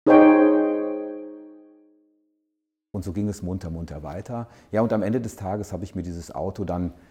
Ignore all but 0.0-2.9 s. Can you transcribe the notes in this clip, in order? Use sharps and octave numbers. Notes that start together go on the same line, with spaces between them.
D#4 G#4 C5 C#5 D#5 G5